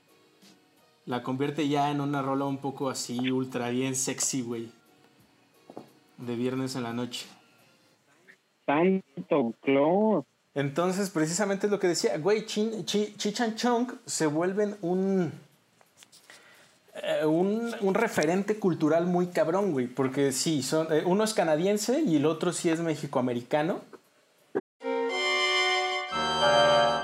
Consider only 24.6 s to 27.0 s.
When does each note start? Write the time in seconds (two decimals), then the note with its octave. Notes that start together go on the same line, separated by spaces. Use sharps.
24.82 C4 A#4
25.11 F#4 D5 C6
26.12 D#2 F#3 E6 G6
26.42 C#3 D#4 D5 F5 G#5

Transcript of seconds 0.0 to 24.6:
La convierte ya en una rola un poco así, ultra bien sexy, güey. De viernes en la noche. Santo Claus. Entonces, precisamente es lo que decía, güey, Chin- Chi, Cheech and Chong se vuelven un, eh, un, un referente cultural muy cabrón, güey, porque sí, son, eh, uno es canadiense y el otro sí es mexicoamericano.